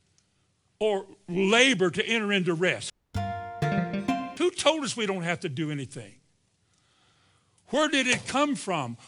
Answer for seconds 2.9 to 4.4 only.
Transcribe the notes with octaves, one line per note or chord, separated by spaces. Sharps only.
G2 F4 A#4 F5
D3 F4 A#4 F5
G3
F3
G3
C4 C5 F5 C6